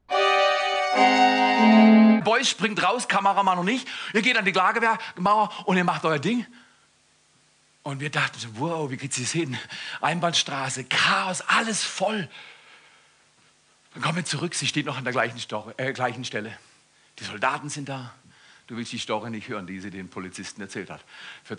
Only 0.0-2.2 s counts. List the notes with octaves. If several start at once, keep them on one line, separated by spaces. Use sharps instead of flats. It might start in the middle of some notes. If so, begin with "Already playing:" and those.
G4 D5 D#5 F#5
G#3 C4 A#5
A3